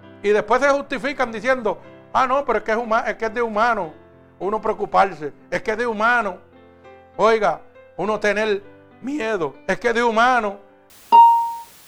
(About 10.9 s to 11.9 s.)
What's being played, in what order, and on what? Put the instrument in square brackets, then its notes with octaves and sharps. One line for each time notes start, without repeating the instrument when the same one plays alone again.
[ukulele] A#5